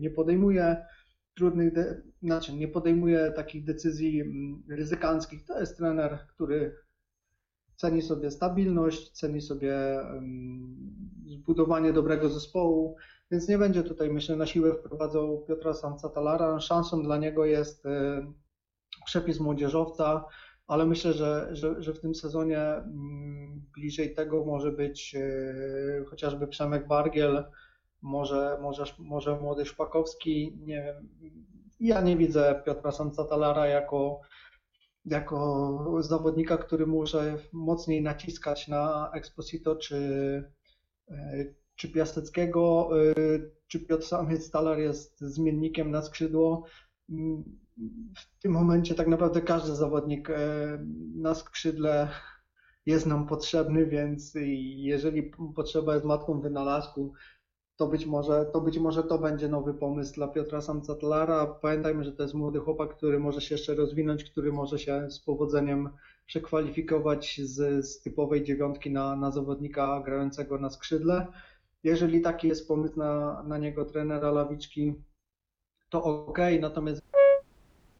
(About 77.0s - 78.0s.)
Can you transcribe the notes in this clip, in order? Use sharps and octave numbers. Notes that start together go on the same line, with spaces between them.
C#5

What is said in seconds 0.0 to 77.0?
nie podejmuje trudnych, de- znaczy nie podejmuje takich decyzji mm, ryzykanckich. To jest trener, który ceni sobie stabilność, ceni sobie zbudowanie dobrego zespołu, więc nie będzie tutaj, myślę, na siłę wprowadzał Piotra Samca Talara. Szansą dla niego jest przepis młodzieżowca, ale myślę, że, że, że w tym sezonie mm, bliżej tego może być e, chociażby Przemek Bargiel, może, może, może młody Szpakowski, nie wiem. Ja nie widzę Piotra Sancatalara jako, jako zawodnika, który może mocniej naciskać na Exposito czy, e, czy Piasteckiego, e, czy Piotr Samiec Talar jest zmiennikiem na skrzydło. W tym momencie tak naprawdę każdy zawodnik e, na skrzydle jest nam potrzebny, więc jeżeli potrzeba jest matką wynalazku, to być może to, być może to będzie nowy pomysł dla Piotra Samcatlara. Pamiętajmy, że to jest młody chłopak, który może się jeszcze rozwinąć, który może się z powodzeniem przekwalifikować z, z typowej dziewiątki na, na zawodnika grającego na skrzydle. Jeżeli taki jest pomysł na, na niego trenera Lawiczki, to ok, natomiast